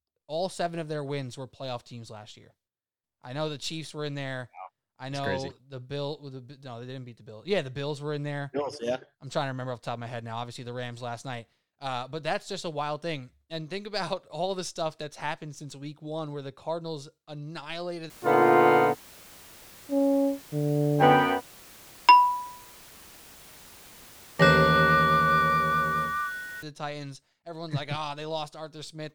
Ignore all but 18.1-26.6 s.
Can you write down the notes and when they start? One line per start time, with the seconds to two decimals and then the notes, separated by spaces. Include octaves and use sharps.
18.24 A#2 D3 B3 D#4 F4
19.91 C#4
20.53 D3
21.00 F#2 B3 G5
22.09 B5
24.40 A1 D#2 C5 D6 F#6 A#6